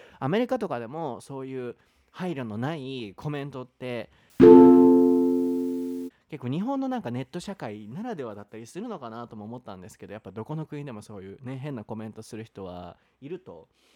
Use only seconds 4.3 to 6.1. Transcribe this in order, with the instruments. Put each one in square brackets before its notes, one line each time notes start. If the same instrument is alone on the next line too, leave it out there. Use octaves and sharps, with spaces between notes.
[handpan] C4 F4 A4